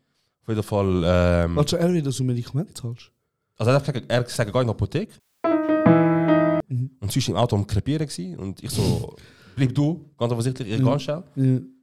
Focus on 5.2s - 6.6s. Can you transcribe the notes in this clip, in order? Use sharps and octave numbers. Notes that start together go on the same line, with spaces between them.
E4
D#4
D#4
E3 E4
D#4